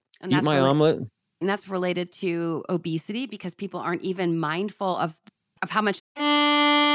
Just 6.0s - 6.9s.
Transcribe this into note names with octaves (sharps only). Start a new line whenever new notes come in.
D4